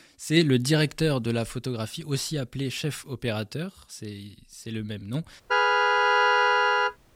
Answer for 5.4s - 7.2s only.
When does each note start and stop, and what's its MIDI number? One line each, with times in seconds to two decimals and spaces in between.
5.50 6.87 68
5.50 6.87 71
5.50 6.87 89